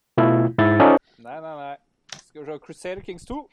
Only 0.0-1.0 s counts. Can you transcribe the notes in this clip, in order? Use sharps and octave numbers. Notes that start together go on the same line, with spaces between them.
B2 A3 E4 F4
G#2 E4 A6
C#4 D#4 F4 A4 C5 D5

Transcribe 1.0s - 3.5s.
Nei, nei, nei. Skal vi se, Crusader Kings 2,